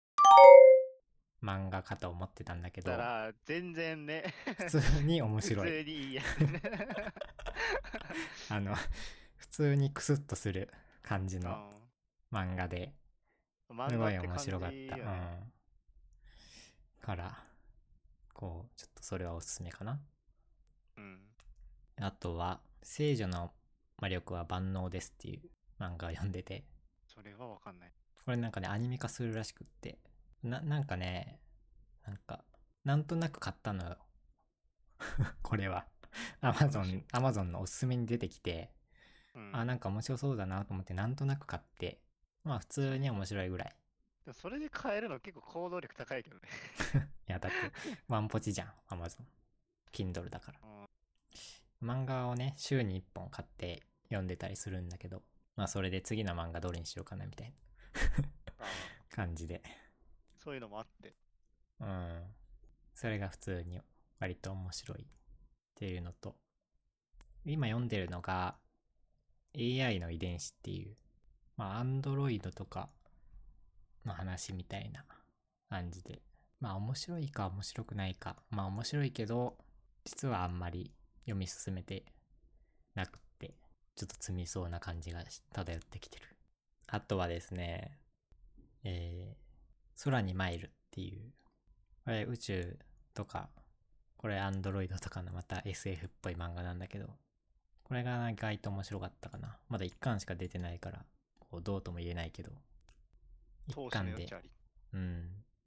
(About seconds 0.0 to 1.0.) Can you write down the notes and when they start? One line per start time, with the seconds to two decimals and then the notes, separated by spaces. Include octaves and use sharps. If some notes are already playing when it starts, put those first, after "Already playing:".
0.18 D6
0.25 G5
0.31 A#5
0.37 C#5
0.44 C5